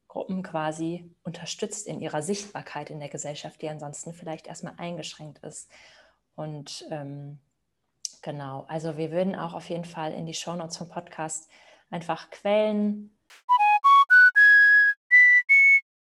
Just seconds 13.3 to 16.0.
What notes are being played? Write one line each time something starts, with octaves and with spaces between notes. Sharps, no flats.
B5
G#5
C#6
F#6
G#6
B6
C#7